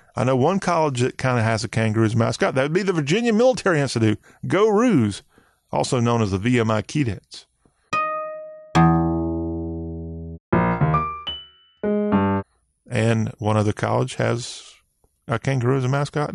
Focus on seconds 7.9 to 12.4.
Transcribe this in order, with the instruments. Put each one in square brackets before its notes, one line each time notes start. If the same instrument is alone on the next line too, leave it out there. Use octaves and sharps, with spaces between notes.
[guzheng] D#5
E2
[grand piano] A#1
D#2
D6
F#7
G#3
G2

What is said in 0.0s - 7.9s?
I know one college that kind of has a kangaroo as mascot. That would be the Virginia Military Institute. Go Roos, also known as the VMI Keydets